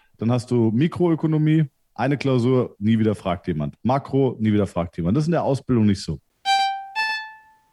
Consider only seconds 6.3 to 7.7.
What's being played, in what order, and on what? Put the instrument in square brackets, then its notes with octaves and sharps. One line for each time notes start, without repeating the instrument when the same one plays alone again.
[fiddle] G5
A5